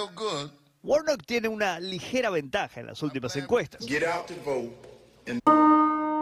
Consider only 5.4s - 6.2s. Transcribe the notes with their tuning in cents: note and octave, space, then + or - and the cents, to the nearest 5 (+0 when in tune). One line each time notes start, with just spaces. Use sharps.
D#4 -25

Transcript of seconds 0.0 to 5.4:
Warnock tiene una ligera ventaja en las últimas encuestas.